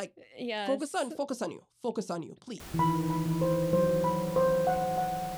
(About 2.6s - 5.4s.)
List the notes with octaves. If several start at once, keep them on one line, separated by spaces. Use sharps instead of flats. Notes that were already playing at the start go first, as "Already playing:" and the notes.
E3
D#3 B5
B5
E3
C5
F#3 C5
B5
C5
F#5
F#5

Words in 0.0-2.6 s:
Like yeah. focus on focus on you. Focus on you, please.